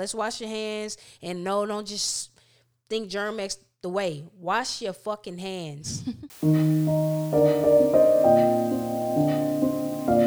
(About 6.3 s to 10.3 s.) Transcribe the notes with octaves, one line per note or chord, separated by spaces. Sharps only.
D#3
D#4
D3 A#4 D5
A#4 D5
C4
C5 D#5
A#2 D#5 G5
C4
D3
C4
A#2 D5 F5